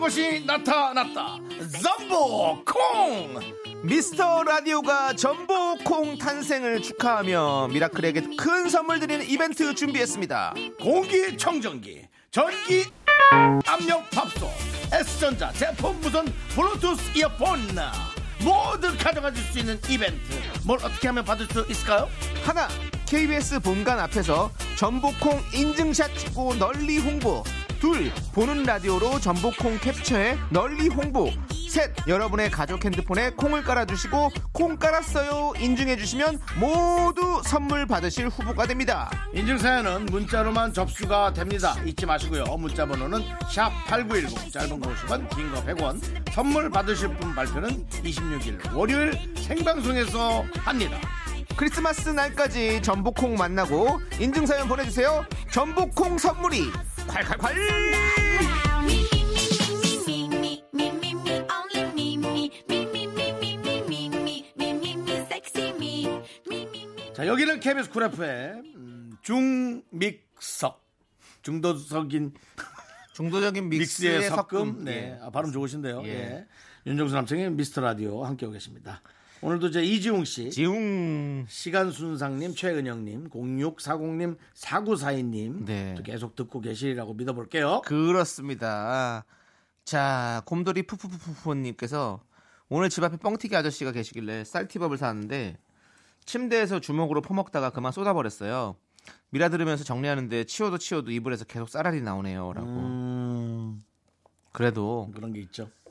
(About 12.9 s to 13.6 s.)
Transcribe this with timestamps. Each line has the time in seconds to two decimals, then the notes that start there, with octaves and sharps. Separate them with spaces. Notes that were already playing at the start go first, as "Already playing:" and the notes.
13.08 D5
13.20 C#5
13.32 C#3 A#4